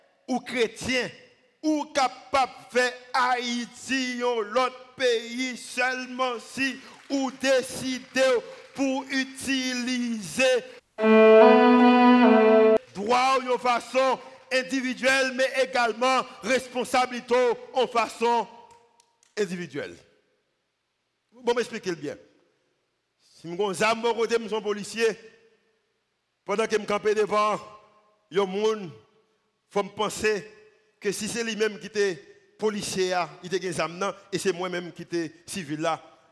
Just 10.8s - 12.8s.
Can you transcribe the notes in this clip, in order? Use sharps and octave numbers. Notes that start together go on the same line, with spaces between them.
A3
B3
B3
A3